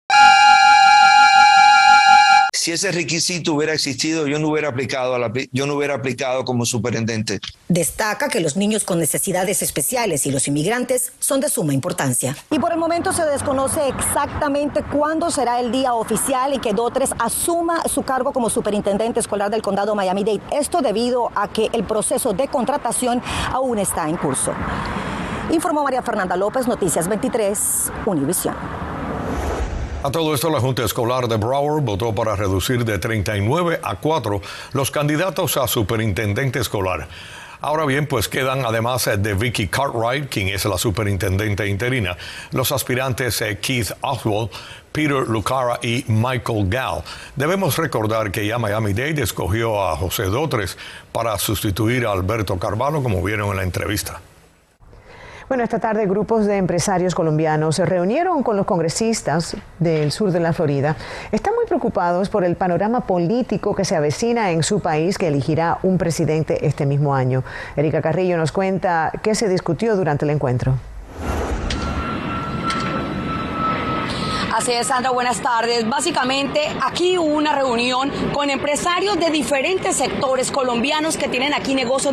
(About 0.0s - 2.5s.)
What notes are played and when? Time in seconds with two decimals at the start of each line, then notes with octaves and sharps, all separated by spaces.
0.10 G5 G#5 F6